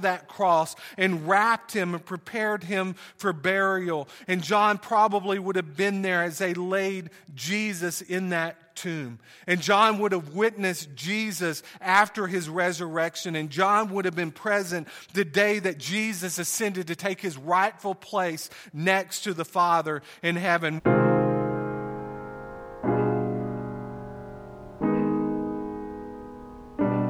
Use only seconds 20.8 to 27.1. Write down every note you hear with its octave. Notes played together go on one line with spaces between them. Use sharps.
C3 D#3 G#3 C4 F4
B2 G3 D4 F4 G#4
D#3 G#3 B3 D#4
B2 G3 D4